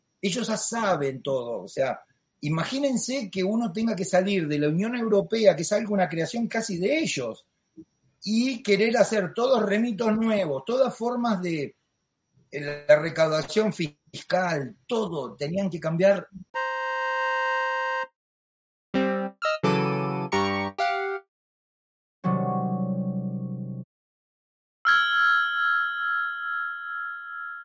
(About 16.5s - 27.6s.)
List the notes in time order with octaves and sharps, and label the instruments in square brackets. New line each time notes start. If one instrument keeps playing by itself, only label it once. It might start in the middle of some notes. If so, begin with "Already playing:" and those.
[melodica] C5 A#5
[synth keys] G3 C4
D#5 E6 F6
C#3 E3 F#3 A4 D6 D#7
G2 G4 A#5 C#6 C#7
G4 F5 F#5
[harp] C3 D#3 F#3 G3 C#4
[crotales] E6 F6 G#6